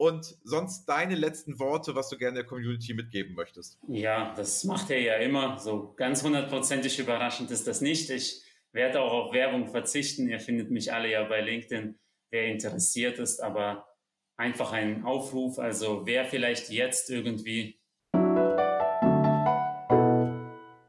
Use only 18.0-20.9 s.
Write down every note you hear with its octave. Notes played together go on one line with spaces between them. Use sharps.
F#3 D4 E4 F#4
B4 E5
D5 F#5
E5 A5
D3 F#3 A3 E5 A5
E5 A5
F#5 B5
B2 B3 E4 A4 F#5 B5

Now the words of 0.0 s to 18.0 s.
Und sonst deine letzten Worte, was du gerne der Community mitgeben möchtest. Ja, das macht er ja immer. So ganz hundertprozentig überraschend ist das nicht. Ich werde auch auf Werbung verzichten. Ihr findet mich alle ja bei LinkedIn wer interessiert ist, aber einfach ein Aufruf, also wer vielleicht jetzt irgendwie